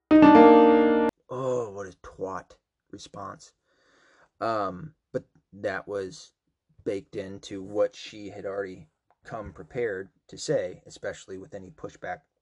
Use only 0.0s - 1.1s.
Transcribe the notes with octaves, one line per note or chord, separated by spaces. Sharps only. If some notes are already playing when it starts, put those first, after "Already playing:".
D#4
D4
A#3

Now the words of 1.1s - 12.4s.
Oh, what a twat response. Um, but that was baked into what she had already come prepared to say, especially with any pushback